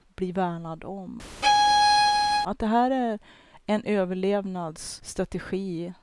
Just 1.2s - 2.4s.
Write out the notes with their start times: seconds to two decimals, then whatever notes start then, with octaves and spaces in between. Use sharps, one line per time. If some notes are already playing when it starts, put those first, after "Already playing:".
1.43 G#5